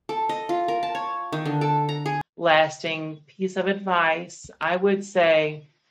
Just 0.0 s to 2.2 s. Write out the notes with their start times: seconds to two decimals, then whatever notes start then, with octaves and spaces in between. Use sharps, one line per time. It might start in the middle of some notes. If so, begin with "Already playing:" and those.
0.09 A4
0.29 D#5
0.49 F4
0.68 A#4
0.83 A5
0.95 C#5
1.32 D#3
1.45 D3
1.61 A4
1.89 A#5
2.06 G#4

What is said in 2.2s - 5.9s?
lasting piece of advice, I would say